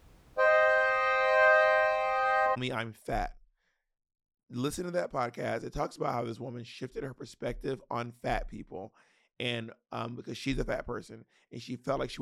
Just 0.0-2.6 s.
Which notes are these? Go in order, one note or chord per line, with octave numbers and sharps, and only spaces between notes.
C5 D#5 G5